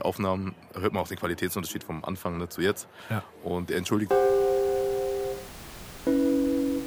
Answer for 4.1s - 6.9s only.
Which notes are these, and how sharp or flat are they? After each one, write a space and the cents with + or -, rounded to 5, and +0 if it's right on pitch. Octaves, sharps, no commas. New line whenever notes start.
G4 +25 C5 +0 F#5 +0
C#4 +0 E4 -30 B4 +0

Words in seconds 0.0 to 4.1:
die Aufnahmen, hört man auch den Qualitätsunterschied vom Anfang ne, zu jetzt. Ja. Und er entschuldigt